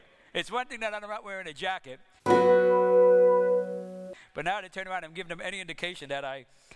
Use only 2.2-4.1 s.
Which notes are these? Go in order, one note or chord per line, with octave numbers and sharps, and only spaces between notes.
F#3 B3 F#4 B4